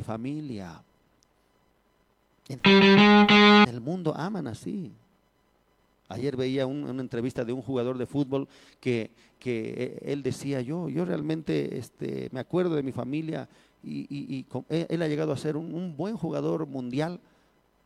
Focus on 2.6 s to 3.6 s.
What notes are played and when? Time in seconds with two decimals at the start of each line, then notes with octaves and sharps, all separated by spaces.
2.66 G3
2.82 G3
2.98 G#3
3.30 G#3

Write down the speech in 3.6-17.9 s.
el mundo aman así. Ayer veía una entrevista de un jugador de fútbol que, que él decía, yo, yo realmente este, me acuerdo de mi familia y, él ha llegado a ser un, buen jugador mundial.